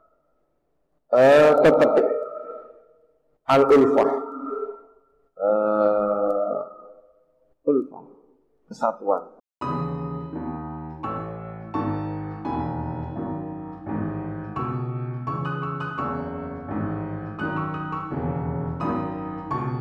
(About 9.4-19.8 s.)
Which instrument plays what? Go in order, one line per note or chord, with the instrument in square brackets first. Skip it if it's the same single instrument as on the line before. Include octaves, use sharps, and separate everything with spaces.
[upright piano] D#2 C#3 E3 B5 D#6
D#2 D#3
A1 A2 E3 C#6 E6
G#1 G#2 D#3 A5 C#6
E1 D#2 D#3 G#5 B5
G#1 F#2 D#3
A1 G#2 D#3
C#2 B2 C#6 E6
C#2 C#3 E3 C#6 E6
D#6 F#6
C#6 E6
D#6 F#6
F#1 E2 C#3 C#6 E6
A1 G#2 D#3
G#1 F#2 D#3 D#6 F#6
C#6 E6
D#6 F#6
C#6 E6
E1 D#2 C#3 E3
G#1 F#2 D#3 B5 D#6
C#2 B2 A5 C#6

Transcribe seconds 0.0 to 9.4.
eh tetep al ulfah. Eh ulfah kesatuan,